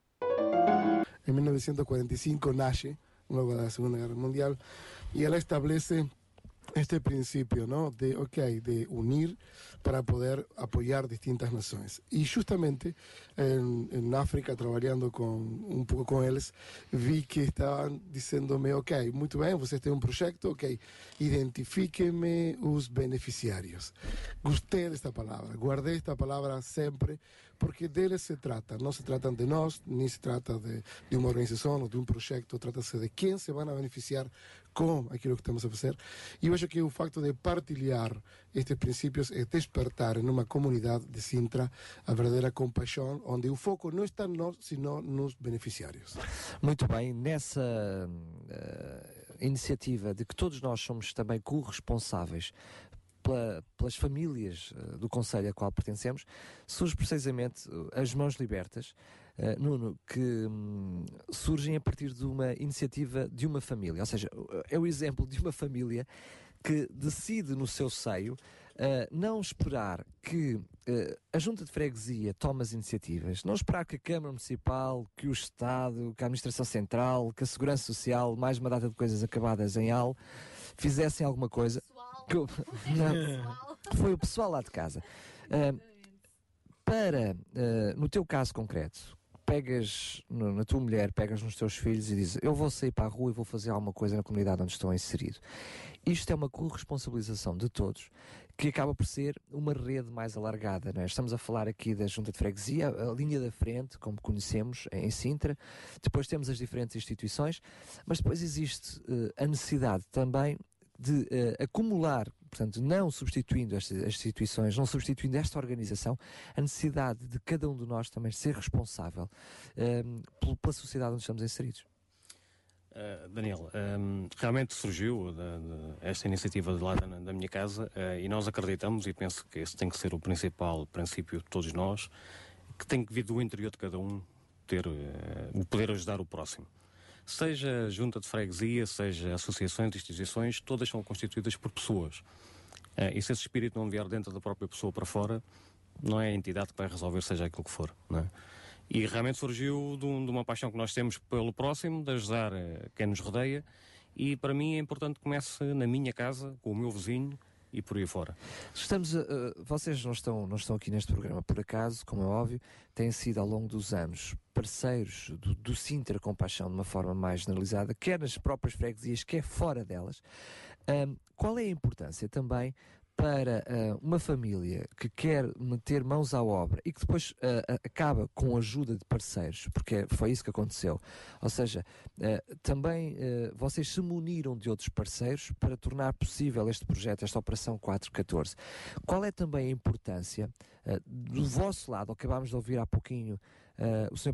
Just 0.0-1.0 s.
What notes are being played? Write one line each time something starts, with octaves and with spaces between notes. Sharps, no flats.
B4
C#5
A2 D5
F3 F5
G#3 F#5
A2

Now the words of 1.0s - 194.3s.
em 1945, nasce, logo da Segunda Guerra Mundial, e ela estabelece este principio ¿no? de, okay, de unir para poder apoyar distintas naciones. Y justamente en, en, África, trabajando con, un poco con ellos, vi que estaban diciéndome, ok, muy bien, ustedes tienen un proyecto, ok, identifíqueme los beneficiarios. Gusté de esta palabra, guardé esta palabra siempre, porque de ellos se trata, no se trata de nosotros, ni se trata de, de una organización o de un proyecto, trata-se de quién se van a beneficiar com aquilo que estamos a fazer. E eu acho que o facto de partilhar estes princípios é despertar em uma comunidade de Sintra a verdadeira compaixão, onde o foco não está nós, sino nos beneficiários. Muito bem, nessa uh, iniciativa de que todos nós somos também corresponsáveis pela, pelas famílias uh, do Conselho a qual pertencemos, surge precisamente uh, as Mãos Libertas, uh, Nuno, que um, surgem a partir de uma iniciativa de uma família. Ou seja, é o exemplo de uma família que decide no seu seio uh, não esperar que uh, a Junta de Freguesia tome as iniciativas, não esperar que a Câmara Municipal, que o Estado, que a Administração Central, que a Segurança Social, mais uma data de coisas acabadas em AL, fizessem alguma coisa. Que, não, foi o pessoal lá de casa. Uh, para, no teu caso concreto, pegas na tua mulher, pegas nos teus filhos e dizes eu vou sair para a rua e vou fazer alguma coisa na comunidade onde estou inserido. Isto é uma corresponsabilização de todos que acaba por ser uma rede mais alargada. É? Estamos a falar aqui da Junta de Freguesia, a linha da frente, como conhecemos em Sintra, depois temos as diferentes instituições, mas depois existe eh, a necessidade também de eh, acumular, portanto, não substituindo estas as instituições, não substituindo esta organização, a necessidade de cada um de nós também ser responsável eh, pelo- pela sociedade onde estamos inseridos. Uh, Daniel, um, realmente surgiu da- esta iniciativa de lá da, da minha casa uh, e nós acreditamos, e penso que esse tem que ser o principal princípio de todos nós, que tem que vir do interior de cada um ter uh, o poder ajudar o próximo. Seja junta de freguesia, seja associações, instituições, todas são constituídas por pessoas. Uh, e se esse espírito não vier dentro da própria pessoa para fora, não é a entidade que vai resolver, seja aquilo que for. Não é? E realmente surgiu de, um- uma paixão que nós temos pelo próximo, de ajudar eh, quem nos rodeia. E para mim é importante que comece na minha casa, com o meu vizinho e por aí fora. Estamos a- vocês não estão, não estão aqui neste programa por acaso, como é óbvio, têm sido ao longo dos anos parceiros do, do Sintra Compaixão de uma forma mais generalizada, quer nas próprias freguesias, quer fora delas. Ahm, qual é a importância também para ah, uma família que quer meter mãos à obra e que depois ah, acaba com a ajuda de parceiros, porque foi isso que aconteceu. Ou seja, ah, também vocês se muniram de outros parceiros para tornar possível este projeto, esta Operação 414. Qual é também a importância do vosso lado? Acabámos de ouvir há pouquinho o Sr.